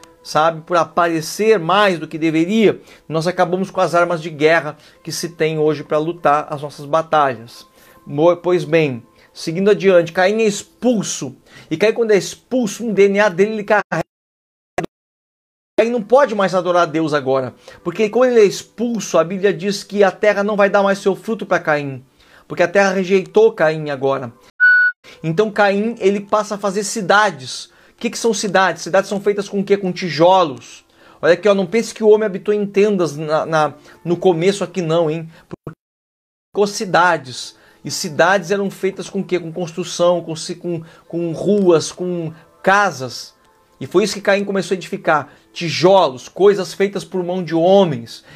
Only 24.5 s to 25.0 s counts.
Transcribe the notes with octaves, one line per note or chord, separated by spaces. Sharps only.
F#6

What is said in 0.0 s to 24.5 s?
sabe, por aparecer mais do que deveria, nós acabamos com as armas de guerra que se tem hoje para lutar as nossas batalhas. Pois bem, Seguindo adiante, Caim é expulso. E Caim, quando é expulso, um DNA dele ele carrega. Caim não pode mais adorar a Deus agora. Porque quando ele é expulso, a Bíblia diz que a terra não vai dar mais seu fruto para Caim. Porque a terra rejeitou Caim agora.